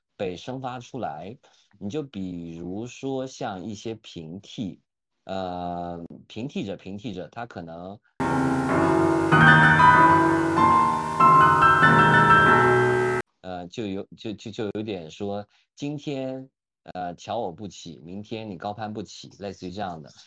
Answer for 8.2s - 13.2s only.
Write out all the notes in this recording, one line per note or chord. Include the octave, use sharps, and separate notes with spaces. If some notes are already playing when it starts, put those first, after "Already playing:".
Already playing: F#1 E2 C3
G1 F#2 E3
D#2 D#3 D#6 F#6
G6
F#6 A6
F#6 A6
B5 D#6
G1 F#2 E3
D#2 D#3 A5 C6
F#1 F#2 D#3 C6 E6
D#6 F#6
E6 G6
E1 D#2 D#3 F#6 A6
E6 G6
F#6 A6
E6 G6
B1 B2